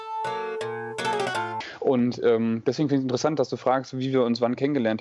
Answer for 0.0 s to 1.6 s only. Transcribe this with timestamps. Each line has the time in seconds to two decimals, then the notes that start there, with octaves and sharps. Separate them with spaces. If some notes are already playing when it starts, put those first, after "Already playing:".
Already playing: A4
0.25 F#3 A#3
0.61 A#2
0.98 F#3 A#3
1.05 A4
1.13 G#4
1.20 G4
1.27 F#4
1.35 A2 F4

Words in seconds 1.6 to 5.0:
Und ähm, deswegen finde ich es interessant, dass du fragst, wie wir uns wann kennengelernt